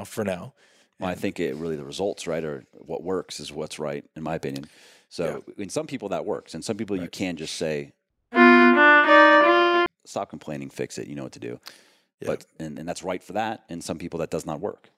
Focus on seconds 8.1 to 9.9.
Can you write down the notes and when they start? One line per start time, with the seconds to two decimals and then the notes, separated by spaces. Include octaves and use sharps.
8.34 B3 F4
8.75 D4
9.06 D#4 D5
9.43 F4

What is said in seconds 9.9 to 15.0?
"Stop complaining, fix it." You know what to do. But and, and that's right for that. And some people that does not work.